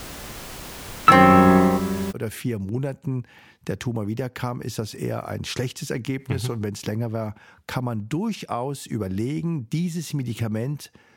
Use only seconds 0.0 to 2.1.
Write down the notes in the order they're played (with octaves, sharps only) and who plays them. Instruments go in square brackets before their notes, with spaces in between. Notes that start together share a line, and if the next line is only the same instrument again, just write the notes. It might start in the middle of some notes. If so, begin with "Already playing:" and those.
[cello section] F#2 [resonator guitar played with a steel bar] D#3 C4 [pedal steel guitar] G3 C#5 E6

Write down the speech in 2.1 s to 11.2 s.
oder vier Monaten der Tumor wiederkam, ist das eher ein schlechtes Ergebnis. Mhm. Und wenn es länger war, kann man durchaus überlegen, dieses Medikament